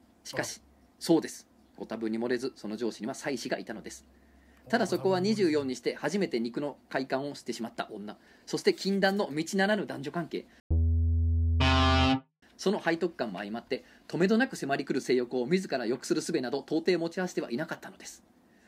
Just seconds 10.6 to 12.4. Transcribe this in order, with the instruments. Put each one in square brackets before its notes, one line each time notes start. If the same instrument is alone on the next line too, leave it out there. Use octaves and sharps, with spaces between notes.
[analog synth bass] E2
[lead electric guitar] C3